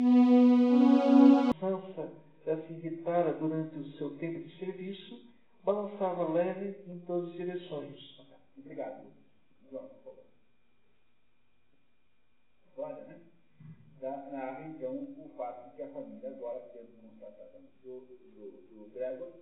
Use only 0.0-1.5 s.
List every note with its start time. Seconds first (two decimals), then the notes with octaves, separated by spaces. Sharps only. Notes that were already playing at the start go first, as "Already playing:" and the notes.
Already playing: B3
0.30 B3
0.67 C#4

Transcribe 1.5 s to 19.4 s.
Sansa se irritara durante o seu tempo de serviço, balançava leve em todas as direções. Obrigado. Olha, né? narra então o fato de que a família agora, tendo constatado do, do, do Gregor,